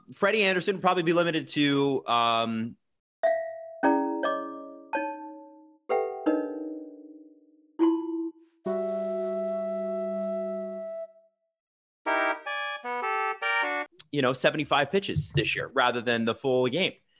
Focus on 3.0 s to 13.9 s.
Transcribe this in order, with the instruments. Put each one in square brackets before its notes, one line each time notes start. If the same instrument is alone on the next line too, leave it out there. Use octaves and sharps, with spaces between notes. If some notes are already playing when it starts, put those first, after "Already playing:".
[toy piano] E5 F5
C#4 E4 G#4 D5 A#5
C#5 D#5 D6
D#4 C#5 A5
G4 A4 B4 E5 F#5 G5
D4 D#4 A#4 B4 C#5 D#5
E4 F4 A5 C6
[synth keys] G3 F#4 [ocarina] E5
[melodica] D#4 E4 G4 A#4
D5 G#5
B3
G4 A4
A#4 D5 G5 A#5
D4 F#4